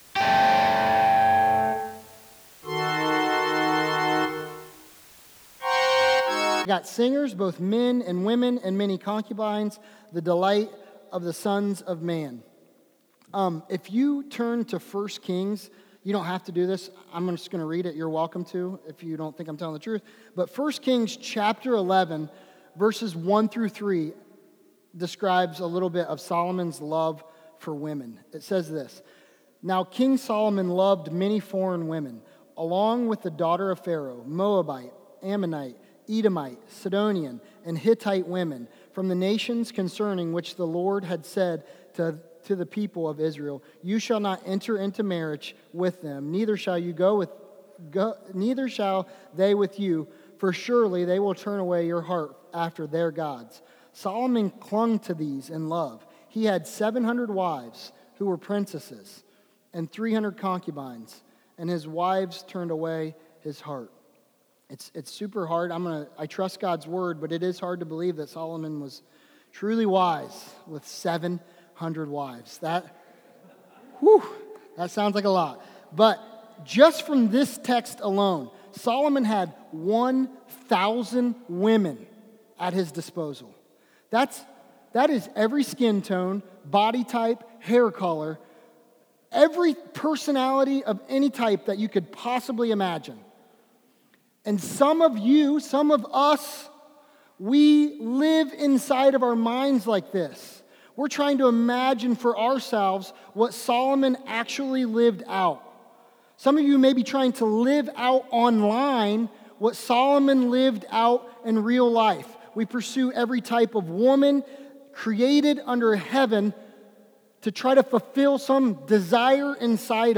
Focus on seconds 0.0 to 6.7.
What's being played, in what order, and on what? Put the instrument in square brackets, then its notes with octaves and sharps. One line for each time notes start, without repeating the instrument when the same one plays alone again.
[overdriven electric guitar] A3 G4
[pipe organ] D#3 F#4 A4 C6
C5 F#5 G5 A#5 C6 C#6
G#3 D#4 F#4 C#6 E6 G#6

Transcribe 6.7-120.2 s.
got singers both men and women and many concubines the delight of the sons of man um, if you turn to First kings you don't have to do this. I'm just going to read it. You're welcome to if you don't think i'm telling the truth. But First kings chapter 11 verses 1 through 3 describes a little bit of Solomon's love for women. It says this Now King Solomon loved many foreign women, along with the daughter of Pharaoh, Moabite, Ammonite, Edomite, Sidonian, and Hittite women from the nations concerning which the Lord had said to, to the people of Israel, You shall not enter into marriage with them, neither shall you go with go, neither shall they with you, for surely they will turn away your heart after their gods. Solomon clung to these in love. He had 700 wives who were princesses and 300 concubines, and his wives turned away his heart. It's, it's super hard. I'm gonna, I trust God's word, but it is hard to believe that Solomon was truly wise with 700 wives. That, whew, that sounds like a lot. But just from this text alone, Solomon had 1,000 women at his disposal. That's, that is every skin tone, body type, hair color, every personality of any type that you could possibly imagine. And some of you, some of us, we live inside of our minds like this. We're trying to imagine for ourselves what Solomon actually lived out. Some of you may be trying to live out online what Solomon lived out in real life. We pursue every type of woman created under heaven to try to fulfill some desire inside